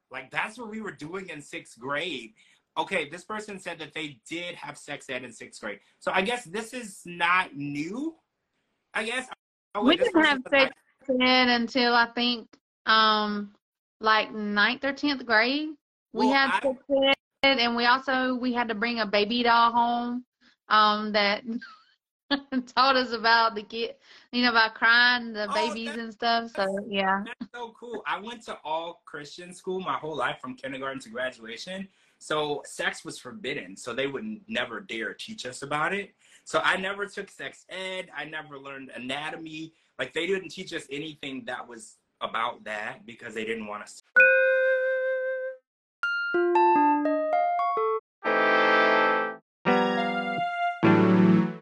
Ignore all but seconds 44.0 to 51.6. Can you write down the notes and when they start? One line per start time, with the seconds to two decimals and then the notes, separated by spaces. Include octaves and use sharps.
44.16 C5 F#6 D#7
46.03 F6
46.34 F4
46.55 A5
46.76 D4
47.05 D#5
47.33 F5
47.59 C#6
47.77 A4
48.25 E3 A3 C4 D#4 G4 A4
49.65 F3 G3 B3 A#5 G#6
49.97 F5
50.83 A2 E3 F#3 G3 A3 D4